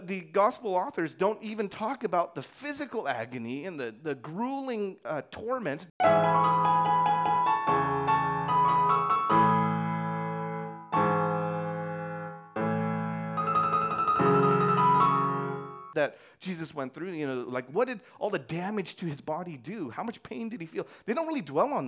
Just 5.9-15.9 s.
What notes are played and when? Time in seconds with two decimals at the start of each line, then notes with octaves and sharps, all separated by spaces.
6.00 F#5
6.04 G#2 E3 E5 G#5
6.24 G#5 B5
6.34 C#6
6.44 B5 D#6
6.64 G#5 B5
6.85 G#5 B5
7.06 G#5 B5
7.25 G#5 B5
7.46 A5 C#6
7.67 E2 C#3 E3 A5 C#6
8.08 A5 C#6
8.48 B5 D#6
8.65 C#6
8.68 B5 D#6
8.89 C#6 E6
9.10 C#6 E6
9.30 A2 E3 B5 D#6
10.92 G#2 E3 A5 C#6
12.56 A2 E3
13.37 D#6
13.47 E6
13.55 D#6
13.63 E6
13.73 D#6
13.82 E6
13.91 D#6
13.98 E6
14.08 D#6
14.16 F#2 C#3 E3 E6
14.26 D#6
14.34 E6
14.43 D#6
14.51 E6
14.60 D#6
14.68 E6
14.77 B5 D#6
14.94 D#6
15.00 C#6 E6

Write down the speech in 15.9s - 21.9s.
that Jesus went through. You know, like what did all the damage to his body do? How much pain did he feel? They don't really dwell on